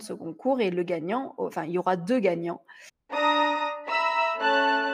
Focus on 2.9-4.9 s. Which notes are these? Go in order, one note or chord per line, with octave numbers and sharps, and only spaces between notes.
D4 A#5 D#6 A#6
E5 A#5 B5 E6
A3 C#4 A5 F#6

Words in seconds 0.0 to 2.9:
ce concours et le gagnant, enfin, il y aura deux gagnants.